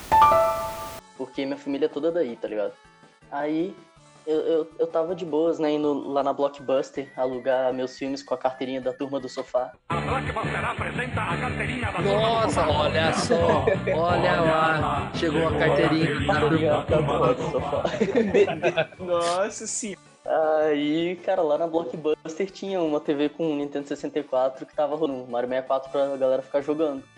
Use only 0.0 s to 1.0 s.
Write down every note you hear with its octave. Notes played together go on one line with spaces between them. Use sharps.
A5
D6
E5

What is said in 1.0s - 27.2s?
porque minha família é toda daí, tá ligado? Aí eu, eu, eu tava de boas, né? Indo lá na Blockbuster alugar meus filmes com a carteirinha da turma do sofá. Nossa, olha só. Olha lá. Chegou a carteirinha da turma. Da turma do sofá. Nossa senhora. Aí, cara, lá na Blockbuster tinha uma TV com um Nintendo 64 que tava rolando Mario 64 pra galera ficar jogando.